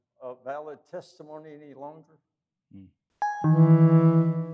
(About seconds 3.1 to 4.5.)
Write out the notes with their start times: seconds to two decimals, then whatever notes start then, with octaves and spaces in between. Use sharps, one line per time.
3.22 G#5
3.44 D#3 E3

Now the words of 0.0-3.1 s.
a valid testimony any longer, Mm.